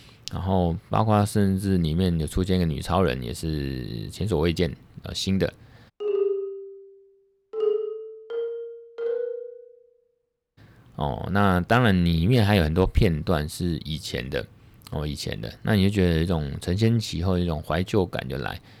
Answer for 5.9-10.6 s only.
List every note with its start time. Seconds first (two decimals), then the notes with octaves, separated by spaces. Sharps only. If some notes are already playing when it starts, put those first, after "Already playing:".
6.00 G#4
6.08 G4
6.15 G#4
7.53 A4
7.60 G#4
7.68 A4
8.30 A#4
8.98 A#4
9.06 B4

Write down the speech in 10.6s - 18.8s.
哦。那当然里面还有很多片段是以前的哦，以前的，那你就觉得一种承先启后，一种怀旧感就来。